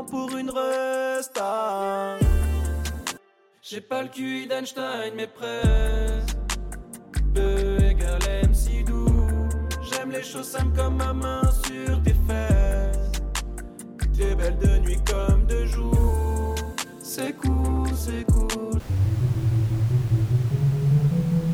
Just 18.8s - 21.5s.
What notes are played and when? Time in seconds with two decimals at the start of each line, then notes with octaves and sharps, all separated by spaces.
18.89 G2
19.05 A2
19.20 B2
19.35 A2
19.51 A2
19.70 A2
19.90 B2
20.10 A2
20.30 B2
20.51 C#3
20.72 C#3
20.91 D3
21.11 E3
21.31 E3